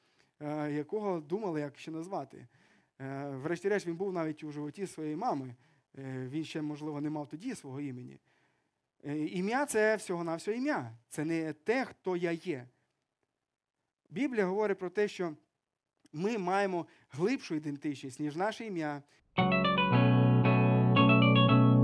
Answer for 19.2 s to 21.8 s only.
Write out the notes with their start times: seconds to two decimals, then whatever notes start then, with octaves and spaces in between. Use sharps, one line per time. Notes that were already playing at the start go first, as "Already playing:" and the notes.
19.38 C#2 B2 F#3 F#5
19.52 E5
19.65 D5
19.78 B4
19.91 B1 B2 A3 C#4
20.44 B1 B2 A3 C#4
20.96 B1 B2 A3 C#4 C#5
21.09 E5
21.22 D5
21.36 C#5
21.48 B1 B2 A3 C#4 E5